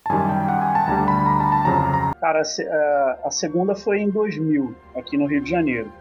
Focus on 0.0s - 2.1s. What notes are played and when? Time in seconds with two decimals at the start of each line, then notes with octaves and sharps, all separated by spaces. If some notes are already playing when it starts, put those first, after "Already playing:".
0.06 A5
0.10 F#2 D#3 G3 G#5
0.29 G5
0.48 F#5
0.61 G#5
0.75 A5
0.87 D2 D3 G3 A#5
1.08 B5
1.26 A#5
1.40 A5
1.52 A5
1.65 F2 C#3 F#3 A#5
1.94 A#5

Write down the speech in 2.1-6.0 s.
Cara, a, a segunda foi em 2000, aqui no Rio de Janeiro.